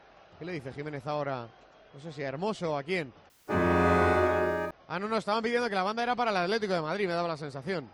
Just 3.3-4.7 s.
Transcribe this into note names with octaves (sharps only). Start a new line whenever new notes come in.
F2 G#3 D#4 F#4 G#4 D5